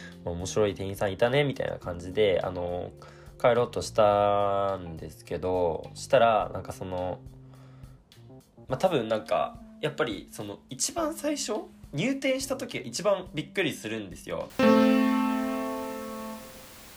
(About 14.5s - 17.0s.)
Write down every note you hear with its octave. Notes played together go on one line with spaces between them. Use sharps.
A3 C4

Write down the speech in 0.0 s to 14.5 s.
面白い店員さんいたね、みたいな感じで、あの、帰ろうとしたんですけど、したら、なんかその、まあ、多分なんかやっぱりその一番最初入店した時が一番びっくりするんですよ。